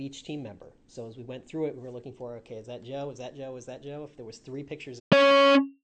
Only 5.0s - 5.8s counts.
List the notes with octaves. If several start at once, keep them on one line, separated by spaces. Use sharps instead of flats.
C#4 C#5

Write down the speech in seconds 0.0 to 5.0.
each team member. So as we went through it, we were looking for okay, is that Joe? Is that Joe? Is that Joe? If there was three pictures